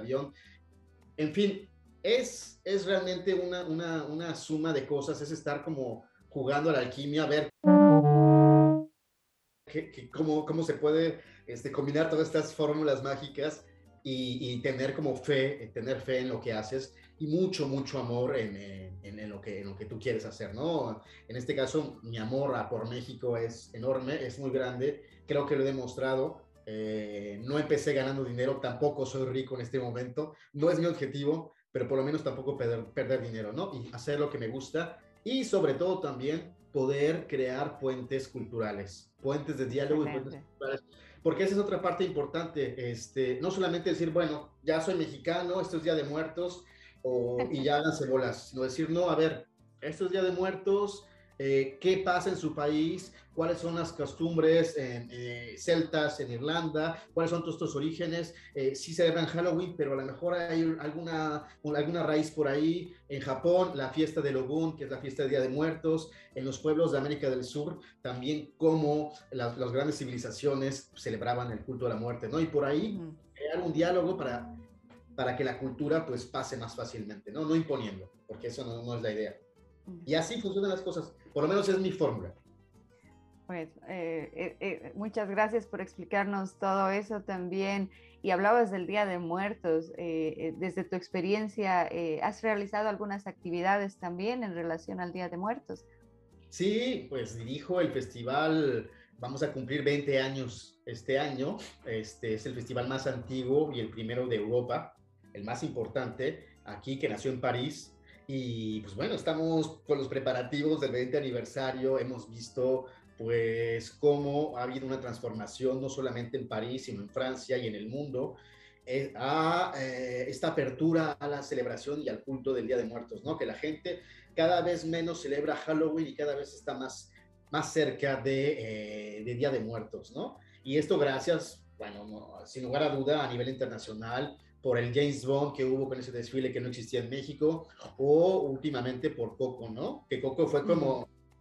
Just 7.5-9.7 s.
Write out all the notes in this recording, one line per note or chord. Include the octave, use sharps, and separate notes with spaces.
F#3 D4
G3
D#3
D3
D#4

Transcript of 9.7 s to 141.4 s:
qué, cómo, cómo se puede este, combinar todas estas fórmulas mágicas y, tener como fe, tener fe en lo que haces y mucho, mucho amor en, en, lo que, en lo que tú quieres hacer, ¿no? En este caso, mi amor a por México es enorme, es muy grande, creo que lo he demostrado. Eh, no empecé ganando dinero, tampoco soy rico en este momento, no es mi objetivo, pero por lo menos tampoco perder, perder dinero, ¿no? Y hacer lo que me gusta y sobre todo también poder crear puentes culturales, puentes de diálogo y puentes culturales porque esa es otra parte importante, este, no solamente decir, bueno, ya soy mexicano, esto es Día de Muertos, o, y ya háganse bolas, sino decir, no, a ver, esto es Día de Muertos, eh, qué pasa en su país, cuáles son las costumbres en, eh, celtas en Irlanda, cuáles son todos estos orígenes, eh, sí celebran Halloween, pero a lo mejor hay alguna, alguna raíz por ahí. En Japón, la fiesta de Logun, que es la fiesta del Día de Muertos, en los pueblos de América del Sur, también cómo las, grandes civilizaciones celebraban el culto de la muerte, ¿no? Y por ahí crear un diálogo para, para que la cultura pues pase más fácilmente, ¿no? No imponiendo, porque eso no es la idea. Y así funcionan las cosas. Por lo menos es mi fórmula. Pues eh, eh, eh, muchas gracias por explicarnos todo eso también. Y hablabas del Día de Muertos. desde tu experiencia, ¿has realizado algunas actividades también en relación al Día de Muertos? Sí, pues dirijo el festival, vamos a cumplir 20 años este año. Este es el festival más antiguo y el primero de Europa, el más importante, aquí que nació en París y pues bueno, estamos con los preparativos del 20 aniversario, hemos visto pues cómo ha habido una transformación no solamente en París, sino en Francia y en el mundo, eh, a eh, esta apertura a la celebración y al culto del Día de Muertos, ¿no? Que la gente cada vez menos celebra Halloween y cada vez está más, más cerca de, eh, de Día de Muertos, ¿no? Y esto gracias, bueno, sin lugar a duda, a nivel internacional, por el James Bond que hubo con ese desfile que no existía en México, o últimamente por Coco, ¿no? Que Coco fue como